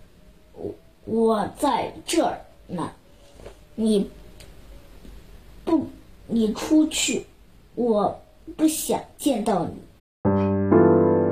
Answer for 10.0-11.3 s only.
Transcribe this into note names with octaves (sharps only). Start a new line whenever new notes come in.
G2
E3 B3 F4 A4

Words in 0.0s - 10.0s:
我我在这儿呢。你不，你出去，我不想见到你。”